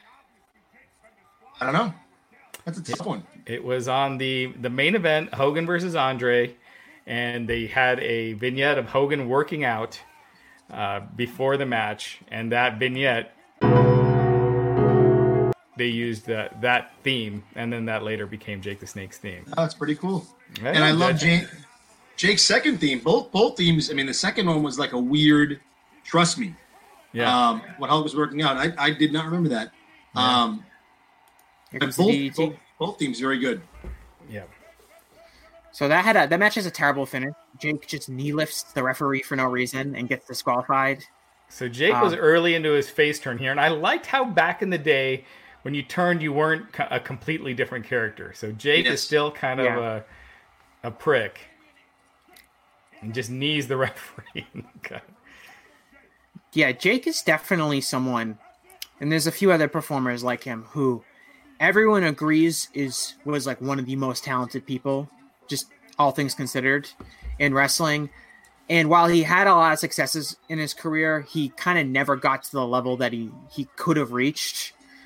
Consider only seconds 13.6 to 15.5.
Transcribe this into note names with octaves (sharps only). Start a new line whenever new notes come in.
C#2 B2 G#3 B4
B4
F#4
C#2 B2 G#3 G#4
F#4
E4
F#4
G#4